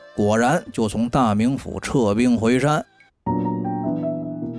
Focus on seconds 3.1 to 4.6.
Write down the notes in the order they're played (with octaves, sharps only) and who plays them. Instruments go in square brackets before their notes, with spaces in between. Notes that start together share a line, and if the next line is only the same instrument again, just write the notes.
[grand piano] A#2 F#3 B3 D4 A#5
A#5
G5
E3 B3 D4 E5
E5
E5
B2 A#3 E4